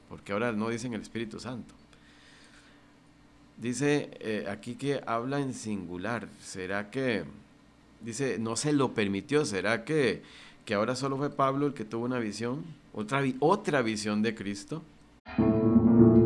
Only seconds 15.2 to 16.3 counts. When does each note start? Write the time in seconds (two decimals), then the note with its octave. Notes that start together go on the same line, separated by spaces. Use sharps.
15.38 A2
15.62 A#2
15.75 A2
15.87 A#2
15.99 A2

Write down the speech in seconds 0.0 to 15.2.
Porque ahora no dicen el Espíritu Santo. Dice eh, aquí que habla en singular. ¿Será que, dice, no se lo permitió? ¿Será que, que ahora solo fue Pablo el que tuvo una visión? ¿Otra, otra visión de Cristo?